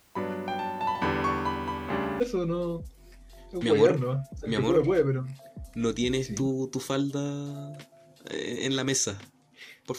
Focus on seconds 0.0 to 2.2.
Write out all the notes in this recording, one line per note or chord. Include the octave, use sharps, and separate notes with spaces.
G2 F#3 B3 D4 B5
G5
A5
A5
B5
A5
E2 D3 G3 D4 B5
C#6
B5
B5
D2 C#3 G3 D4